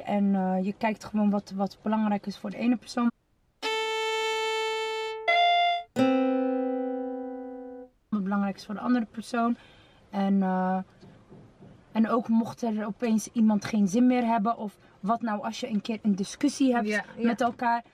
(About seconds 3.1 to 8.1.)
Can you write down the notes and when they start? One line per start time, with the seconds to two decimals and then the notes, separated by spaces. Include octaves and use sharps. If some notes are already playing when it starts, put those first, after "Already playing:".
3.62 A4
5.28 F5
5.96 B3 C4